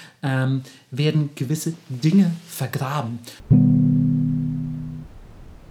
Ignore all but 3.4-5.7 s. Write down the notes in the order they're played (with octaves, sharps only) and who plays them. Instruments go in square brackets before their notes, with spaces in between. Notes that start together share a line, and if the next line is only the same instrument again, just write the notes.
[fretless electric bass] B2 D#3 G3 B3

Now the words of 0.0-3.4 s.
ähm, werden gewisse Dinge vergraben.